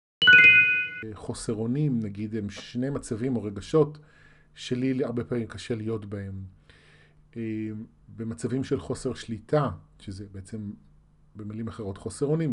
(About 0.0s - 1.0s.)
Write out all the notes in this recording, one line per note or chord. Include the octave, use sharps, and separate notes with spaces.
F#7
F#6
D#7
C7
D#7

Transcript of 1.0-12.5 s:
אונים, נגיד הם שני מצבים או רגשות שלי הרבה פעמים קשה להיות בהם. אה, במצבים של חוסר שליטה, שזה בעצם במילים אחרות חוסר אונים,